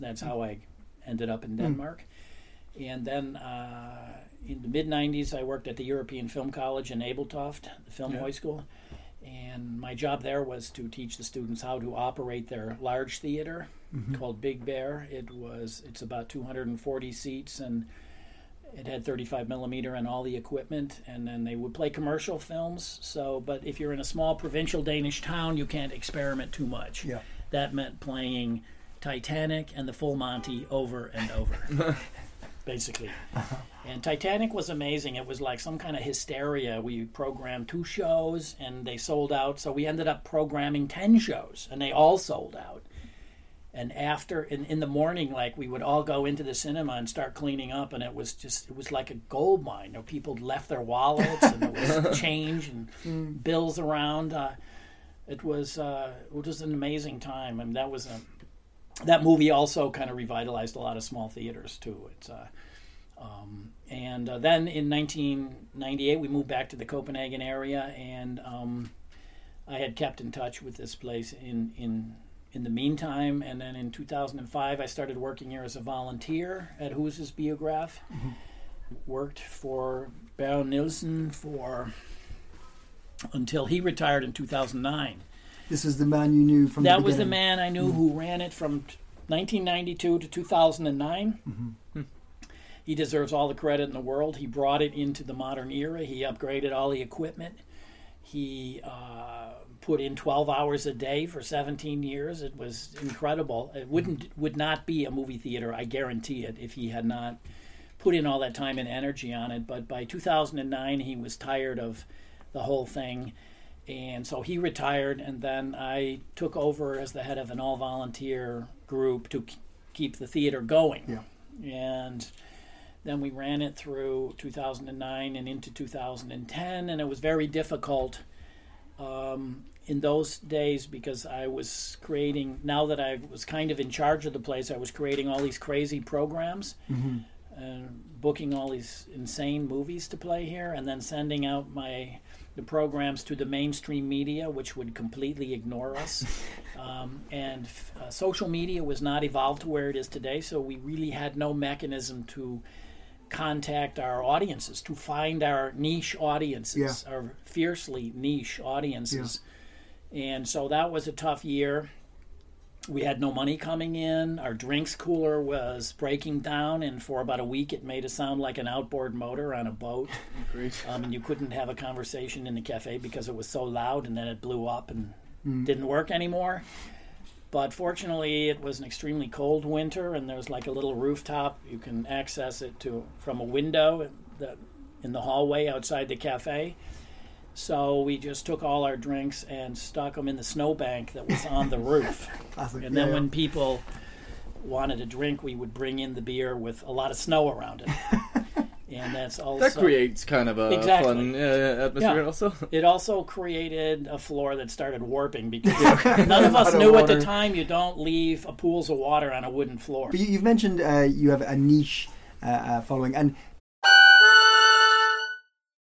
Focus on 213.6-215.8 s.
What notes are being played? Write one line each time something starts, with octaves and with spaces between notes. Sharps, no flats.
G5 F#6
A4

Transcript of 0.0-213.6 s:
That's how I ended up in Denmark. And then uh, in the mid 90s, I worked at the European Film College in Ebeltoft, the film high school. And my job there was to teach the students how to operate their large theater called Big Bear. It was it's about 240 seats and it had 35 millimeter and all the equipment. And then they would play commercial films. So, but if you're in a small provincial Danish town, you can't experiment too much. Yeah. That meant playing Titanic and the Full Monty over and over. basically. And Titanic was amazing. It was like some kind of hysteria. We programmed two shows and they sold out. So we ended up programming 10 shows and they all sold out. And after, in, in the morning, like we would all go into the cinema and start cleaning up, and it was just, it was like a gold mine. You know, people left their wallets and there was change and bills around. Uh, it was, uh, it was an amazing time. I and that was a, that movie also kind of revitalized a lot of small theaters too. It's uh, um, and uh, then in 1998 we moved back to the Copenhagen area, and um, I had kept in touch with this place in in in the meantime. And then in 2005 I started working here as a volunteer at Husets Biograf. Worked for Bjørn Nielsen for until he retired in 2009 This is the man you knew from that the was the man I knew who ran it from 1992 to 2009. He deserves all the credit in the world. He brought it into the modern era. He upgraded all the equipment. He uh, put in 12 hours a day for 17 years. It was incredible. It wouldn't would not be a movie theater, I guarantee it, if he had not put in all that time and energy on it. But by 2009, he was tired of the whole thing. And so he retired, and then I took over as the head of an all volunteer group to keep the theater going. Yeah. And then we ran it through 2009 and into 2010, and it was very difficult um, in those days because I was creating, now that I was kind of in charge of the place, I was creating all these crazy programs and booking all these insane movies to play here and then sending out my the programs to the mainstream media which would completely ignore us. Um, and uh, social media was not evolved to where it is today so we really had no mechanism to contact our audiences to find our niche audiences Yeah. our fiercely niche audiences and so that was a tough year we had no money coming in. Our drinks cooler was breaking down, and for about a week, it made it sound like an outboard motor on a boat. Great. Um, and you couldn't have a conversation in the cafe because it was so loud, and then it blew up and didn't work anymore. But fortunately, it was an extremely cold winter, and there's like a little rooftop. You can access it to from a window that, in the hallway outside the cafe. So we just took all our drinks and stuck them in the snowbank that was on the roof. Classic. And then Yeah, when people wanted a drink, we would bring in the beer with a lot of snow around it. and that's also That creates kind of a Exactly. fun uh, atmosphere Yeah. also. it also created a floor that started warping because none of us lot of knew at the time you don't leave a pools of water on a wooden floor. But you, you've mentioned uh, you have a niche uh, uh, following, and